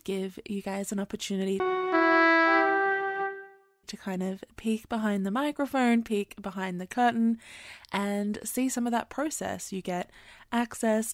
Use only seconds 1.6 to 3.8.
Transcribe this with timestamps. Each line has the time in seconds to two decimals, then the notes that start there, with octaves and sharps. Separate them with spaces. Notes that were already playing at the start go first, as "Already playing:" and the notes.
Already playing: F#4
1.93 E4
2.47 G4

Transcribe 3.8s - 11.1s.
to kind of peek behind the microphone, peek behind the curtain, and see some of that process. You get access